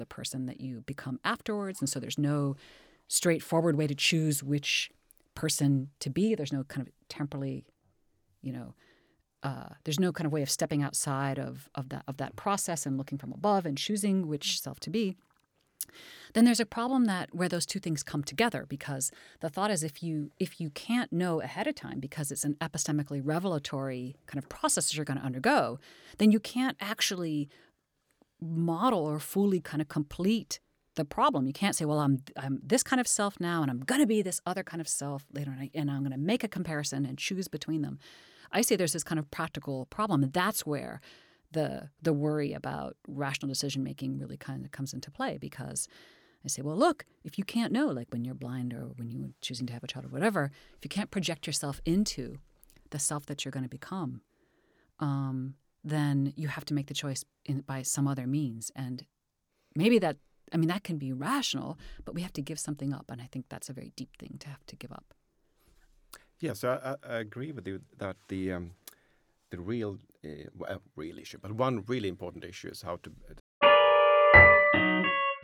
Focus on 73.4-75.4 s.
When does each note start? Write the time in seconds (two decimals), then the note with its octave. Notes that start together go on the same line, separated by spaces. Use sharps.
73.63 G#4 A#4 B4 D5
74.34 B6
74.74 F#3 D#4
75.04 C#5